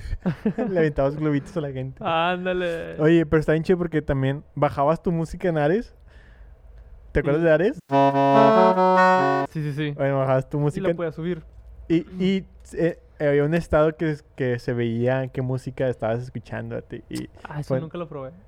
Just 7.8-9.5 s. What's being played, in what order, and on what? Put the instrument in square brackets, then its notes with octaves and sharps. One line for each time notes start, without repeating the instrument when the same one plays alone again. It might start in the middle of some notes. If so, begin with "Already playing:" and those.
[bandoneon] C#3
C#3
A3
F#3
F#3
F#4
C#3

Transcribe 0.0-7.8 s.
le aventabas globitos a la gente. Ándale. Oye, pero está bien chido porque también bajabas tu música en Ares. ¿Te acuerdas Y- de Ares?